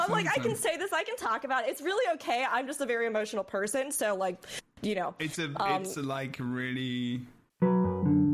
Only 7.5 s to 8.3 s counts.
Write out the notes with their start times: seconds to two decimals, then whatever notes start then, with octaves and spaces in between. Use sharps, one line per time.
7.62 F#3 B4
7.84 F#2
8.06 D3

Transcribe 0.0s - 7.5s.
I'm like, I can say this, I can talk about it. It's really okay. I'm just a very emotional person, so like, you know, It's a. Um, it's a, like really.